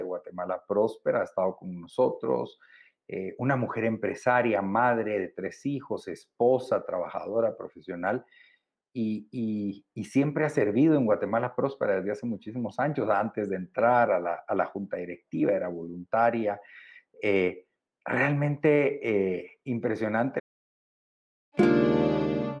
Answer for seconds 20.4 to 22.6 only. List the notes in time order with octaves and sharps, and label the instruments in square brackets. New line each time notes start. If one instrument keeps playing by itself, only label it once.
[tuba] D#2 [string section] C#3 D4 [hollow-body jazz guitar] G#3 A#3 [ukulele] F4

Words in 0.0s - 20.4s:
Guatemala Próspera, ha estado con nosotros eh, una mujer empresaria, madre de tres hijos, esposa, trabajadora, profesional, y, siempre ha servido en Guatemala Próspera desde hace muchísimos años, antes de entrar a la, junta directiva, era voluntaria. Eh, realmente eh, impresionante